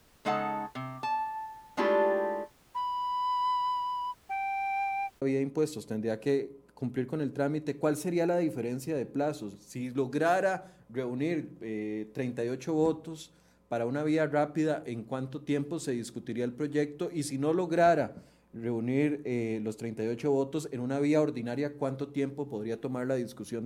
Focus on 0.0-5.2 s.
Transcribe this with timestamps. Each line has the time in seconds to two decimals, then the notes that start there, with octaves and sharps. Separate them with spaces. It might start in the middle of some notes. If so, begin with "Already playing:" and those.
0.25 C#3 G#3 D#4 A4 F#5 A5
0.75 C3
1.03 A5
1.77 G#3 A3 D4 E4 F4 G4
2.75 B5
4.29 G5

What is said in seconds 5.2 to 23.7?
vía impuestos, tendría que cumplir con el trámite, ¿cuál sería la diferencia de plazos? Si lograra reunir 38 eh, votos para una vía rápida, ¿en cuánto tiempo se discutiría el proyecto? Y si no lograra reunir eh, los 38 votos en una vía ordinaria, ¿cuánto tiempo podría tomar la discusión